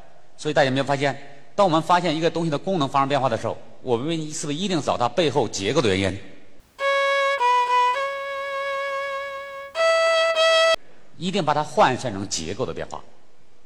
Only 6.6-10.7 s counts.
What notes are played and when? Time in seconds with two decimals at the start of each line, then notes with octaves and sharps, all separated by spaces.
6.81 C#5
7.40 B4
7.69 B4
8.00 C#5
9.77 E5
10.36 E5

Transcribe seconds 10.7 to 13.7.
一定把它换算成结构的变化。